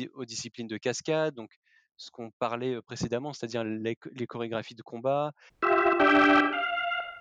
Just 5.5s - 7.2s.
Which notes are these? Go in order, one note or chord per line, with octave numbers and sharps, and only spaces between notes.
F4 G4 E5
D4 G4 E5 G5
F5